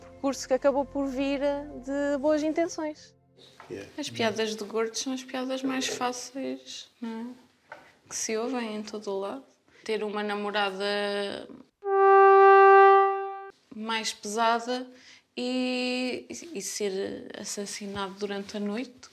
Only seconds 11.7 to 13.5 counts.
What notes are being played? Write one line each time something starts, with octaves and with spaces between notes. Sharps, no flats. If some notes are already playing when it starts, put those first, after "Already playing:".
G4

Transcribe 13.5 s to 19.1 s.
mais pesada e, e ser assassinado durante a noite